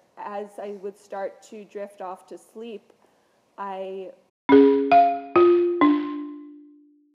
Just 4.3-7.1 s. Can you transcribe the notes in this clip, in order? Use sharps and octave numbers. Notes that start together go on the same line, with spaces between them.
C#4 G#4
F5
F4
D4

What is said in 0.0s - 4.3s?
as I would start to drift off to sleep, I